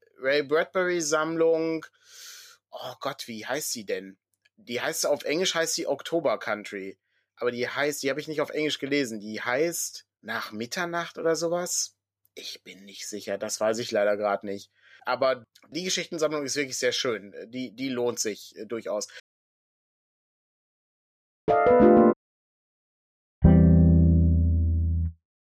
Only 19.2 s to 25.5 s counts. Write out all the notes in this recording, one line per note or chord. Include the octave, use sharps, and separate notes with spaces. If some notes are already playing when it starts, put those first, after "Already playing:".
A4 D5 D#5 F5
B3 B4
A3 D4 F4 G4
A#3
E2 E3 G3 C4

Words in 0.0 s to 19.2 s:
Ray Bradbury Sammlung, oh Gott, wie heißt sie denn? Die heißt auf Englisch heißt sie October Country, aber die heißt, die habe ich nicht auf Englisch gelesen, die heißt nach Mitternacht oder sowas. Ich bin nicht sicher, das weiß ich leider gerade nicht. Aber die Geschichtensammlung ist wirklich sehr schön. Die, die lohnt sich äh, durchaus.